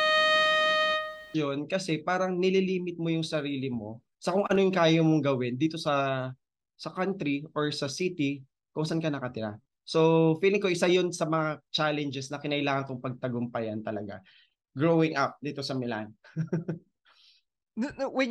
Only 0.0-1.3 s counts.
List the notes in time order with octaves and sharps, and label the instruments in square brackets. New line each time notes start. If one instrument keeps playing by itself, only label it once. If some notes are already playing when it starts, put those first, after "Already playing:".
Already playing: [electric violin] D#5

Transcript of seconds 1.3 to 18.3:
'yon kasi parang nililimit mo yung sarili mo sa kung ano yung kaya mong gawin dito sa sa country or sa city kung saan ka nakatira. So feeling ko isa 'yon sa mga challenges na kinailangan kong pagtagumpayan talaga growing up dito sa Milan. when